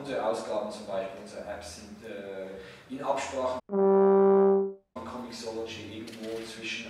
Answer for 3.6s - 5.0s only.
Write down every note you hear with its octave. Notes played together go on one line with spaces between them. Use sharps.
G3